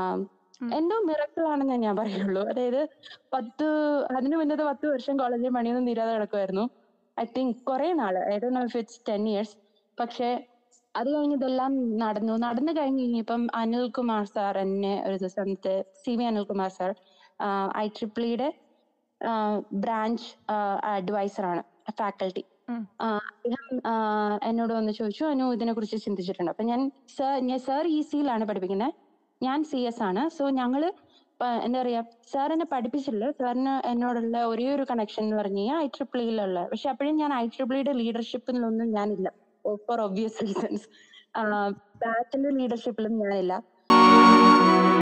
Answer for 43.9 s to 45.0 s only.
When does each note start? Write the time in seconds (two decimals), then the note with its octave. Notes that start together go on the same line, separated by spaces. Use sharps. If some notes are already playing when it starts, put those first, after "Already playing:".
Already playing: F#3 A#3 D4 A#4 C#6
44.60 F#3 B3 E4